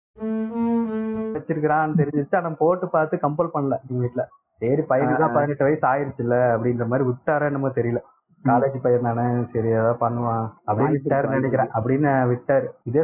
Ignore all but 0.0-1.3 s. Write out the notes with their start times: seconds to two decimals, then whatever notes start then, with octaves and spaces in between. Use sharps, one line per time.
0.18 A3
0.53 A#3
0.87 A3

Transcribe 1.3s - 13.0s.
வச்சிருக்கிறான்னு தெரிஞ்சிருச்சு. ஆனா போட்டு பார்த்து கம்பல் பண்ணல. எங்க வீட்டுல சரி பையனுக்கு தான் பதினெட்டு வயசு ஆயிருச்சுல்ல? அப்படின்ற மாதிரி விட்டாரா என்னமோ தெரியல. காலேஜ் பையன் தானே. சரி ஏதாவது பண்ணுவான். அப்படின்னு விட்டாருன்னு நினைக்கிறேன். அப்படின்னு விட்டாரு. இதே